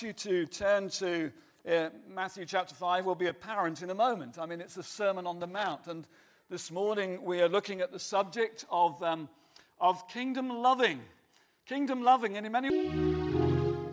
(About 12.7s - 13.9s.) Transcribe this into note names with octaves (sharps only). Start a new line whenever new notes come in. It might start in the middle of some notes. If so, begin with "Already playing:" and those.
Already playing: D#4 F#4
D#2 D#3
F2 C3 D#3 F4 G#4